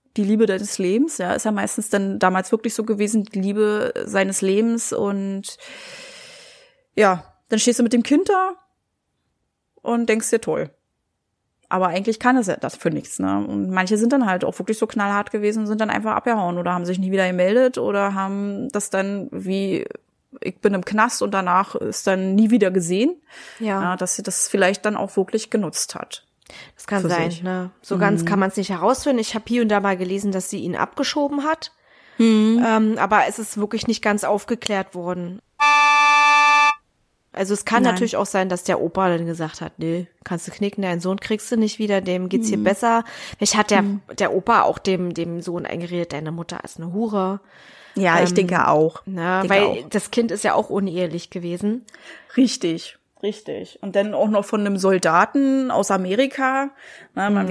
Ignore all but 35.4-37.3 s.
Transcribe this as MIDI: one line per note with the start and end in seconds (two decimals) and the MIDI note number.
35.60 36.69 81
35.60 36.69 86